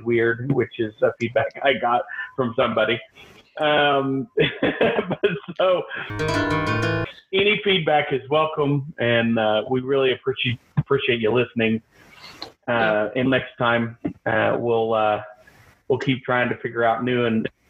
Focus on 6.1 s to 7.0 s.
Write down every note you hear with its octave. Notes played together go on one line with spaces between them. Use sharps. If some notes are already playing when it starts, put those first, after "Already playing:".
Already playing: G#2
D#3
E4
G2 F4
D#3
A2 F4
E3 F4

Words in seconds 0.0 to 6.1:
weird," which is a feedback I got from somebody. Um, but so,